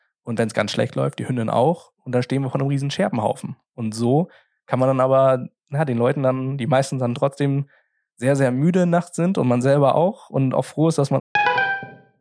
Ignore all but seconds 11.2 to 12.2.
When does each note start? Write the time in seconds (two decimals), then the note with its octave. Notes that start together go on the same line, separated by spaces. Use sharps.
11.35 G#5
11.46 B4
11.58 G5